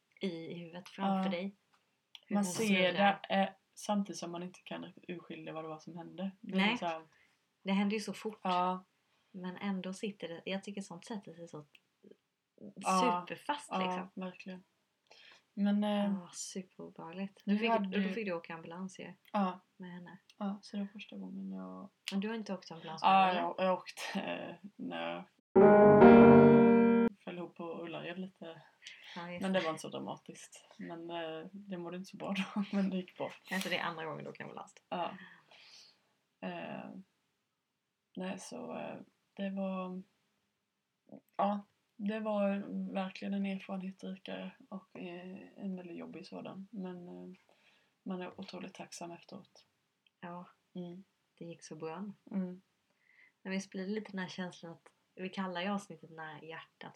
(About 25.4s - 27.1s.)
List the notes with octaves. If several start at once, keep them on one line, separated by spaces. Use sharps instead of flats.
G3
D#3 G#3
G1
G1 G3 A#3
G1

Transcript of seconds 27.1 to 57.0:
föll ihop på Ullared lite. Ja, Men det var inte så dramatiskt. Men eh, det mådde inte så bra då. Men det gick bra. Alltså det är andra gången du åker ambulans. Ja. Eh, nej, så eh, det var... Ja, det var verkligen en erfarenhet rikare och eh, en väldigt jobbig sådan. Men eh, man är otroligt tacksam efteråt. Ja, Mm. det gick så bra. Mm. Men visst blir det lite den här känslan att vi kallar ju avsnittet när hjärtat